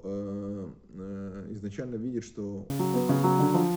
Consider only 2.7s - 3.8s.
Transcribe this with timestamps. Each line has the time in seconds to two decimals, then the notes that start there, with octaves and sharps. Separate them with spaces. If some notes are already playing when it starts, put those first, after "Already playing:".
Already playing: C#3
2.79 F#3
2.94 B3
3.09 C#3
3.23 F#3
3.39 D3
3.54 F3